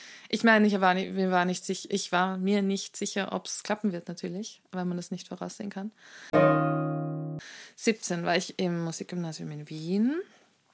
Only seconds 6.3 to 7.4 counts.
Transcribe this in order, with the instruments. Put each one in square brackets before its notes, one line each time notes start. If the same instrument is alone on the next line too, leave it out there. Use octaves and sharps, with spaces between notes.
[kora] D#3 C#4 F4 D#5